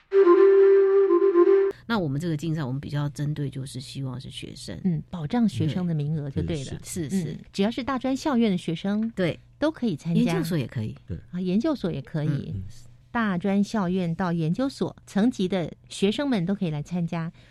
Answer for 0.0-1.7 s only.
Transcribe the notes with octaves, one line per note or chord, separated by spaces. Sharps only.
G4
F4
G4
F4
G4
F4
G4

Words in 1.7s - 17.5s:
那我们这个竞赛，我们比较针对就是希望是学生，嗯，保障学生的名额就对了。是是嗯，只要是大专校院的学生对，都可以参加研究，所也可以，对啊，研究所也可以。嗯大专校院到研究所层级的学生们都可以来参加，